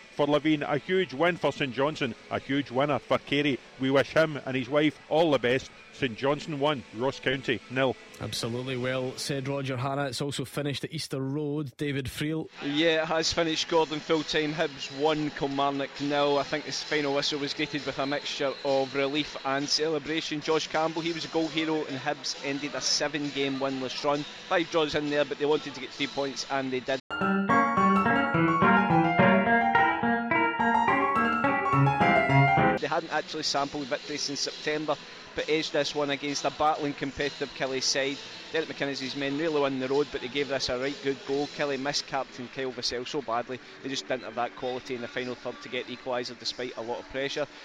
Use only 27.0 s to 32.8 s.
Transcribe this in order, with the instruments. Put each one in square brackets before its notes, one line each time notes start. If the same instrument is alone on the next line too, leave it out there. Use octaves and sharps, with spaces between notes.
[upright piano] F6
[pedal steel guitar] G3 [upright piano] E6
[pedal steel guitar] A#3 C#4 [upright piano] C#6
[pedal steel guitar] G3 [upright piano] C#6
[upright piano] E6
[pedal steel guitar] A#3 C#4
[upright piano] F6
[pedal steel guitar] E3 [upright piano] E6
[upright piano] C#6
[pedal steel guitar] G3 A#3 F4 A#4 [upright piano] C6
[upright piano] G#5
[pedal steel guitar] E3 [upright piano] G5
[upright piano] F5
[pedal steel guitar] G3 A#3 F4 A#4 [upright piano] C#5
[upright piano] E5
[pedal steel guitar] A#3 [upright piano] F5
[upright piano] G5
[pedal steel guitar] E4 A#4 [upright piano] G5
[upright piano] G#5
[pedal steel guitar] A#3
E4 A#4
[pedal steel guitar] A#3 [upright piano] A#5
[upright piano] A#5
[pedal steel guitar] C#4 G4 [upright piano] C6
[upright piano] C#6
[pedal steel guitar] A#3 [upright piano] E6
[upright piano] F6
E6
[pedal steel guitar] C#4 G4 [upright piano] E6
[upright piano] C#6
[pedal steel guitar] C#3 [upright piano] E6
[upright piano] G#5
[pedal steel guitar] E3 G#3 C4 G4 [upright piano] F5
[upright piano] E5
[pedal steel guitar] C#3 [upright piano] F5
[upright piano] G5
[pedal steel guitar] E3 G#3 C4 G4